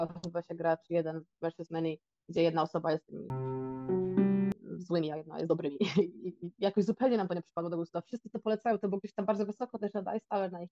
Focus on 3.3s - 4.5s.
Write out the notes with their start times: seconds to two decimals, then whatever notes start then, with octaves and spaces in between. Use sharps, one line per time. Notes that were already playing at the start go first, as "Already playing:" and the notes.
Already playing: C3
3.89 F#3
4.17 G3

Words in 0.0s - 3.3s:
chyba się gra, czy jeden versus many, gdzie jedna osoba jest